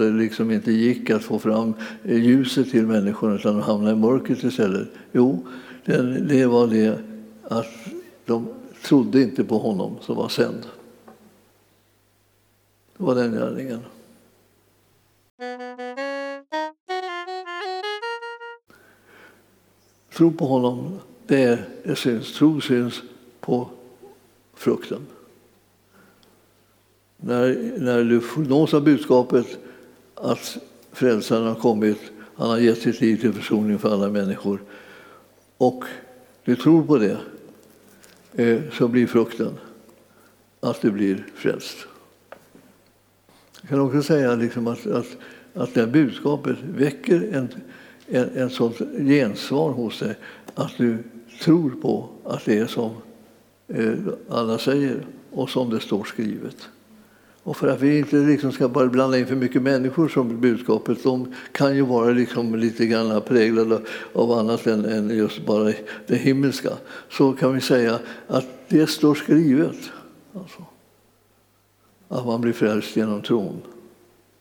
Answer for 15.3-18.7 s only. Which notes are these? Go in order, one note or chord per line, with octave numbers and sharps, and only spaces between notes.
B3
B3
B3
C#4
D#4
F#4
F#4
F4
F#4
F4
G#4
F#4
G#4
A#4
A#4
A#4